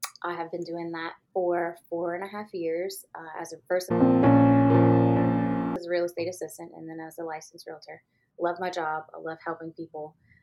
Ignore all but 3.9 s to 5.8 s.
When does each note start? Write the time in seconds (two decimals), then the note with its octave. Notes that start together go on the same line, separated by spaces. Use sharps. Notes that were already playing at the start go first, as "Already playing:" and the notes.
Already playing: A#1 A#2 F3
4.01 C4
4.23 A#1 C#4
4.70 A#2 F3
5.16 A#1